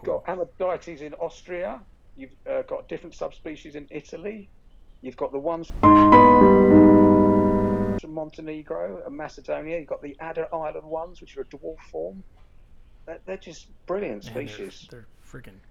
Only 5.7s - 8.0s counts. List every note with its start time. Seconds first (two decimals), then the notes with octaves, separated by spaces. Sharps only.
5.83 G#2 C6
6.12 B3 B5
6.41 G3
6.70 G#2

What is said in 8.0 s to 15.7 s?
from Montenegro and Macedonia. You've got the Adder Island ones, which are a dwarf form. They're, they're just brilliant Man, they're- species. They're, freaking